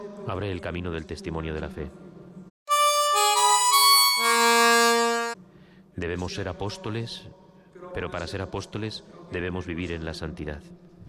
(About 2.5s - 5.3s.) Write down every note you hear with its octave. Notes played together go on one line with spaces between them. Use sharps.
D5
G#4
B5
C#6
A#3